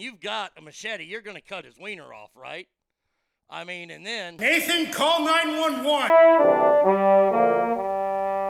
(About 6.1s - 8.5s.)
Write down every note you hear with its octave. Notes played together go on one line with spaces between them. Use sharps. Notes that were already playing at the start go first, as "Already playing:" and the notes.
Already playing: E4
D2 C3 E3 G3 D4
G3
D2 D3 F3 A#3
G3